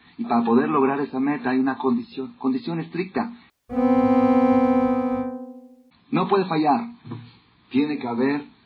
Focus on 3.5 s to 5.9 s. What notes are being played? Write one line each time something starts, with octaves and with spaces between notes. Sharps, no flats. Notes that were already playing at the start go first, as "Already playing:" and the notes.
B3 C4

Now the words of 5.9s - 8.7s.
No puede fallar. Tiene que haber